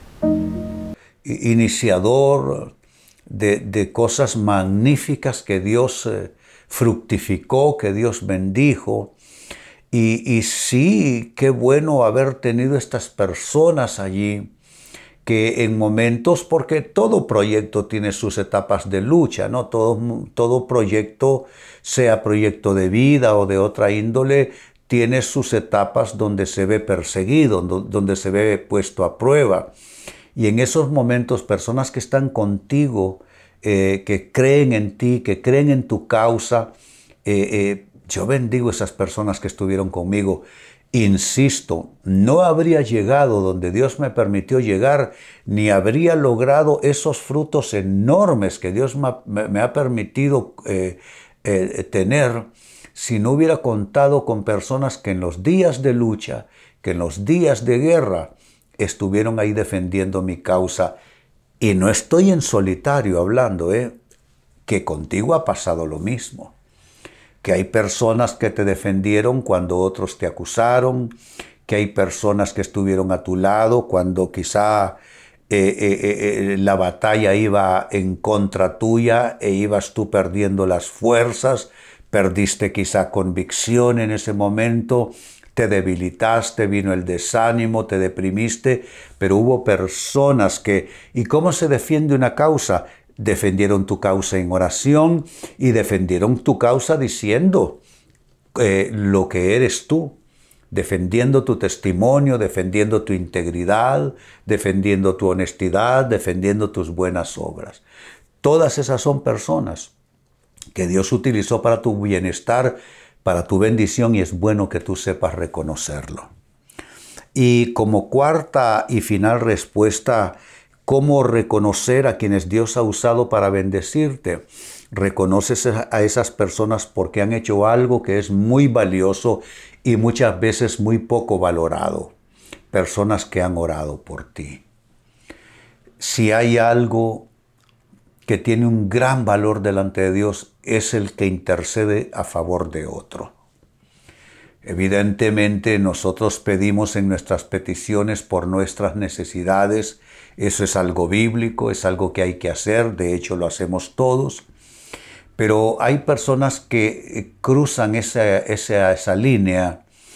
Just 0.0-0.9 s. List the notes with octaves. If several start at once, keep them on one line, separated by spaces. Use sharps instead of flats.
F1 D#4 D#5
F3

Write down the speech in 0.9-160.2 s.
iniciador de, cosas magníficas que Dios eh, fructificó, que Dios bendijo. Y, sí, qué bueno haber tenido estas personas allí que en momentos, porque todo proyecto tiene sus etapas de lucha, ¿no? Todo, todo proyecto, sea proyecto de vida o de otra índole, tiene sus etapas donde se ve perseguido, donde se ve puesto a prueba. Y en esos momentos, personas que están contigo, eh, que creen en ti, que creen en tu causa, eh, eh, yo bendigo esas personas que estuvieron conmigo. Insisto, no habría llegado donde Dios me permitió llegar, ni habría logrado esos frutos enormes que Dios me, ha permitido tener si no hubiera contado con personas que en los días de lucha, que en los días de guerra, estuvieron ahí defendiendo mi causa. Y no estoy en solitario hablando, ¿eh? que contigo ha pasado lo mismo que hay personas que te defendieron cuando otros te acusaron, que hay personas que estuvieron a tu lado cuando quizá eh, eh, eh, la batalla iba en contra tuya e ibas tú perdiendo las fuerzas, perdiste quizá convicción en ese momento, te debilitaste, vino el desánimo, te deprimiste, pero hubo personas que... ¿Y cómo se defiende una causa? defendieron tu causa en oración y defendieron tu causa diciendo eh, lo que eres tú, defendiendo tu testimonio, defendiendo tu integridad, defendiendo tu honestidad, defendiendo tus buenas obras. Todas esas son personas que Dios utilizó para tu bienestar, para tu bendición y es bueno que tú sepas reconocerlo. Y como cuarta y final respuesta, cómo reconocer a quienes Dios ha usado para bendecirte. Reconoces a esas personas porque han hecho algo que es muy valioso y muchas veces muy poco valorado. Personas que han orado por ti. Si hay algo que tiene un gran valor delante de Dios, es el que intercede a favor de otro. Evidentemente nosotros pedimos en nuestras peticiones por nuestras necesidades, eso es algo bíblico, es algo que hay que hacer, de hecho lo hacemos todos, pero hay personas que eh, cruzan esa, esa, línea